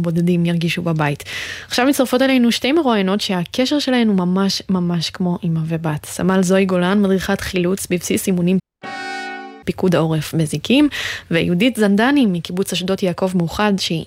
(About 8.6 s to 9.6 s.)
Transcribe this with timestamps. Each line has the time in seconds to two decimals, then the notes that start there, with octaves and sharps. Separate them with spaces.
8.84 A3 C#4 D#4 F#4 C#5 G5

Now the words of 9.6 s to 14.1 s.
פיקוד העורף בזיקים ויהודית זנדני מקיבוץ אשדות יעקב מאוחד שהיא